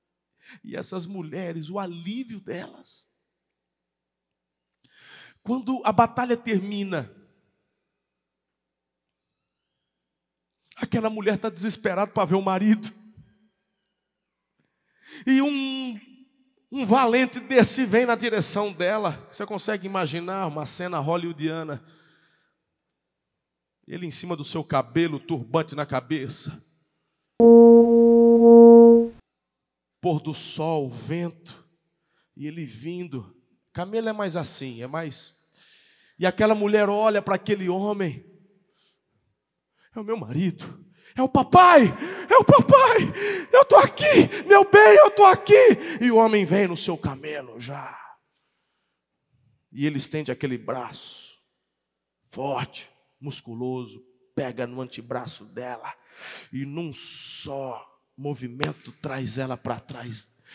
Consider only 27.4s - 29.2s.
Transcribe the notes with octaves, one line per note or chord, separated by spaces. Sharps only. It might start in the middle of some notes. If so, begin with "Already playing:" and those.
Already playing: A#3
A#3
A#3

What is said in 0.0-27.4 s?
E essas mulheres, o alívio delas. Quando a batalha termina, Aquela mulher está desesperada para ver o marido. E um, um valente desse vem na direção dela. Você consegue imaginar uma cena hollywoodiana? Ele em cima do seu cabelo, turbante na cabeça,